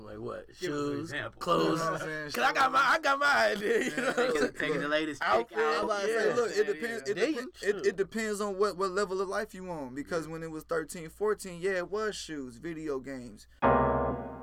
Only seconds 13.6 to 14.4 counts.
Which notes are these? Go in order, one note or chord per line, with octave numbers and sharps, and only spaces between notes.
C#2 C3 A#3 B3 G#5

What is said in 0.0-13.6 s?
Like what? Give Shoes, clothes. You know what I'm saying? Cause I got my, I got my idea. You know what I'm Taking the latest Outfit. out. I'm about to Yeah. say, look, it depends. yeah. It, depends it, it depends on what, what level of life you on. Because when it was 13, 14, yeah, it was shoes, video games.